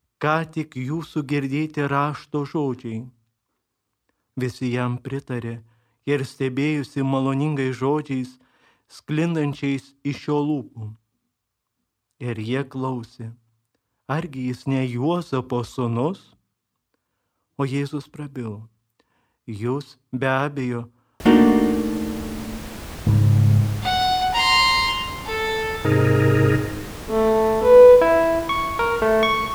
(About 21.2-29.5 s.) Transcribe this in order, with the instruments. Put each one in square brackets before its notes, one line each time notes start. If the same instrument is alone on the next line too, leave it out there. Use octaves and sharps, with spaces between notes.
[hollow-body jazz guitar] A3 A#3 D4 D#4 F#4
[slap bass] G#2 C#3 G3
[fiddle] F#5
A#5 C6
A4
[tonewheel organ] G#2 C3 D#4 G#4 A#4
[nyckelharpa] A3
B4
[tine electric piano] E4
C#6
A#4
A3
C#6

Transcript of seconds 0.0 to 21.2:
ką tik jūsų girdėti rašto žodžiai. Visi jam pritarė ir stebėjusi maloningai žodžiais, sklindančiais iš jo lūpų. Ir jie klausė, argi jis ne Juozapo sunus? O Jėzus prabilo, jūs be abejo